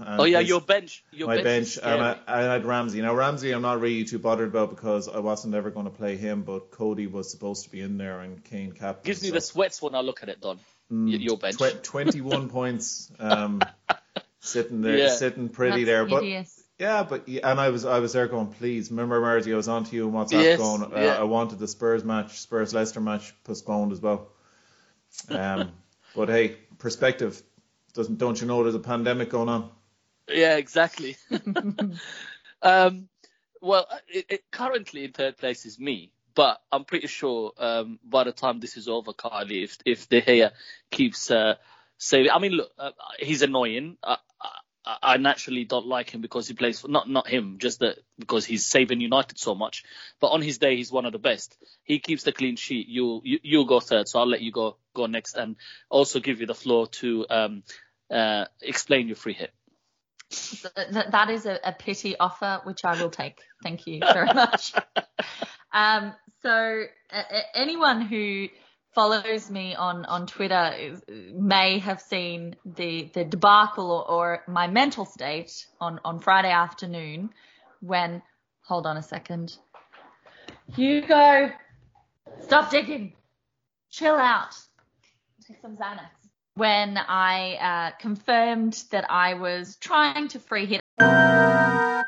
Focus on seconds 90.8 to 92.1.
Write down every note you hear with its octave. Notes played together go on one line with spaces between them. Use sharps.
F#2 C3 B3 A#4 E5 G6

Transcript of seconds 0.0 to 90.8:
And oh yeah, his- your bench. Your my bench. bench, and I, scary. and I had Ramsey. Now Ramsey, I'm not really too bothered about because I wasn't ever going to play him, but Coady was supposed to be in there and Kane captain. Gives me so- the sweats when I look at it, Don. Y- your bench. Tw- 21 points, um, sitting there, Yeah. sitting pretty That's there. But yeah, but and I was I was there going, please remember Marty, I was on to you on WhatsApp Yes, going, uh, yeah. I wanted the Spurs match, Spurs Leicester match postponed as well. Um, but hey, perspective doesn't don't you know there's a pandemic going on? Yeah, exactly. um, well, it, it, currently in third place is me, but I'm pretty sure um, by the time this is over, Carly, if if De Gea keeps uh, saving, I mean, look, uh, he's annoying. I, I, naturally don't like him because he plays for not not him, just that because he's saving United so much. But on his day, he's one of the best. He keeps the clean sheet. You you you'll go third, so I'll let you go go next, and also give you the floor to um, uh, explain your free hit. Th- th- that is a, a pity offer, which I will take. Thank you very much. um, so, uh, anyone who follows me on, on Twitter may have seen the, the debacle or, or my mental state on, on Friday afternoon when, hold on a second. Hugo, stop digging. Chill out. Take some Xanax when I uh, confirmed that I was trying to free hit.